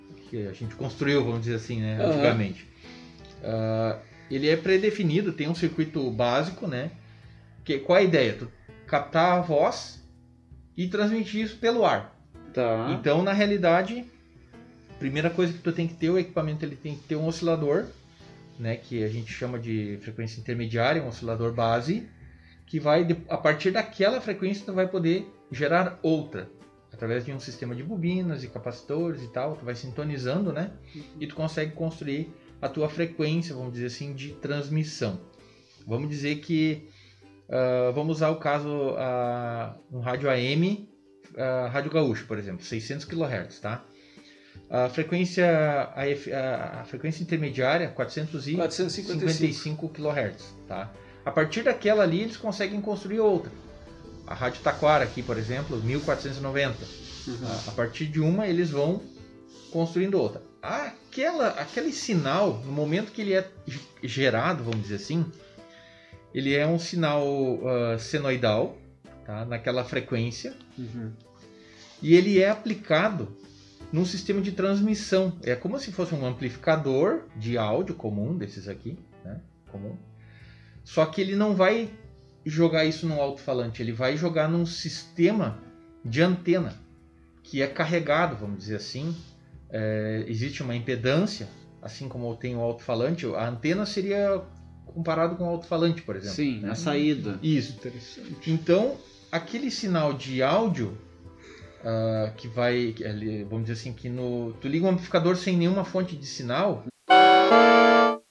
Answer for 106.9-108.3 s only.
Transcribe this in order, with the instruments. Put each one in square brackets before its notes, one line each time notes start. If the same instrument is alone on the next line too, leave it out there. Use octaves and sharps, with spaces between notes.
[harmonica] E3 G3 C#5 [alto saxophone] F#5
[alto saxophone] A#3 [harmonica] E4 A4 D5